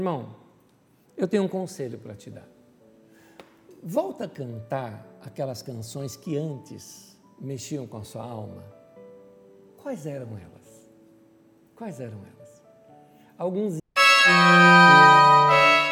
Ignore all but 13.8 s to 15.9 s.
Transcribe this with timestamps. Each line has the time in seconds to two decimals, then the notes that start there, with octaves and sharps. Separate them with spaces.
13.97 C#5 E5 E6
14.27 F3 D#5 G5 B5
14.89 D3
15.49 C#5 E5